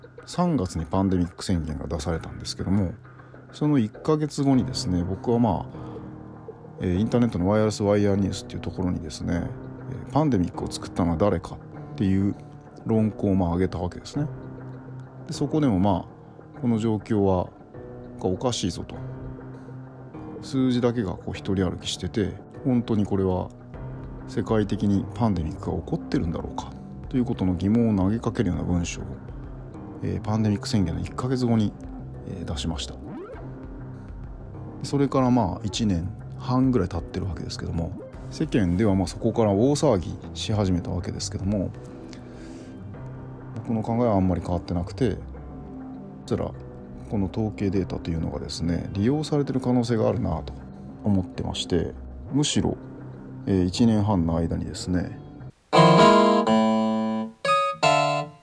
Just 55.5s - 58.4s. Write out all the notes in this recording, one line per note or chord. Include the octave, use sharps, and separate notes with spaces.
D3 D#3 F3 E4 C6
G#3 A#3 E4 F4 F5
A2
C#5 D#6
D3 A4 E5 F5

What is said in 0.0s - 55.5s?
3月にパンデミック宣言が出されたんですけども その1ヶ月後にですね僕はま あインターネットのワイヤレスワイヤーニュースっていうところにですねパンデミックを作ったのは誰かっていう論考をまあ上げたわけですね。でそこでもまあこの状況はおかしいぞと。数字だけがこう一人歩きしてて本当にこれは世界的にパンデミックが起こってるんだろうか。ということの疑問を投げかけるような文章を、えー、パンデミック宣言の1ヶ月後に、えー、出しました。それからまあ1年半ぐらい経ってるわけですけども 世間ではまそこから大騒ぎし始めたわけですけども僕の考えはあんまり変わってなくてそしたらこの統計データというのがですね利用されてる可能性があるなと思ってましてむしろ、1年半の間にですね